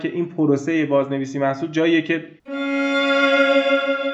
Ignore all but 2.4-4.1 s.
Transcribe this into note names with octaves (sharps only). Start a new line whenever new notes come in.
C#4 F5